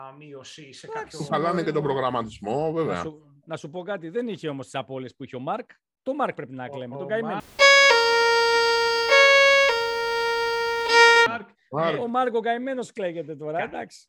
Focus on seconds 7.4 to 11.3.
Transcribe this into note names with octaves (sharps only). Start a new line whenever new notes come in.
C#5
A#4
C#5
A#4
A#4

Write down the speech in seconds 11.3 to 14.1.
Μάρκ. Ο Μάρκ ο καημένος κλαίγεται τώρα, εντάξει.